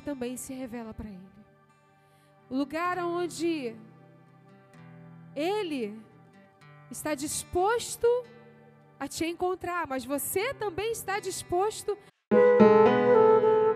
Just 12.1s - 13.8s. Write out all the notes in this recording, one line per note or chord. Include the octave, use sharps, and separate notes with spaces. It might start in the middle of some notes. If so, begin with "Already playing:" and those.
G#3 B4
G#3 A4
B3 B4
A4
A4